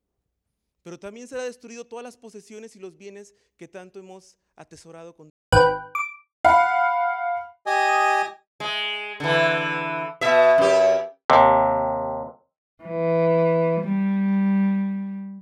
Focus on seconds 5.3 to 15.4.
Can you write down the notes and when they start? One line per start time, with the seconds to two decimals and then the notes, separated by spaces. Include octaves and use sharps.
5.52 G#1 B4 G5 F#6
5.95 D6
6.45 F5 F#5 B5
7.66 G4 D#5 G#5 D#6
8.60 G#3
9.20 D3 E3
10.21 B2 E5
10.58 F#2 G4
11.30 D#2 C3
12.83 E3
13.80 G3